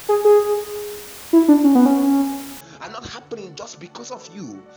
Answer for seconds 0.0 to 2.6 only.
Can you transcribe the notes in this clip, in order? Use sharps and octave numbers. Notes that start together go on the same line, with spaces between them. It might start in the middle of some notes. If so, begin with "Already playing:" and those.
G#4
G#4
E4
D4
C#4
B3
C#4